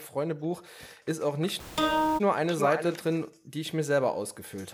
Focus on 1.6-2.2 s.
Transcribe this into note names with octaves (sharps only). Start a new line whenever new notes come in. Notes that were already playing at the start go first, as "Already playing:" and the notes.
D#4